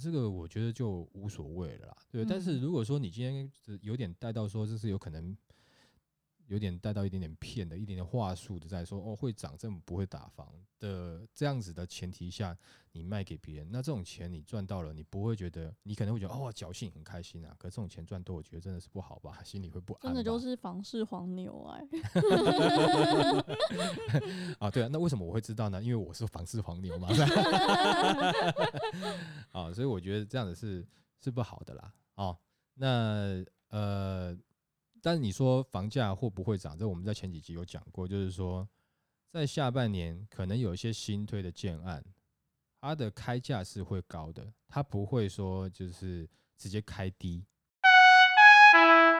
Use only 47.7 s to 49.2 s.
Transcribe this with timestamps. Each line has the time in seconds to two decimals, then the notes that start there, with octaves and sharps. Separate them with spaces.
47.85 F#5
48.38 G#5
48.74 E4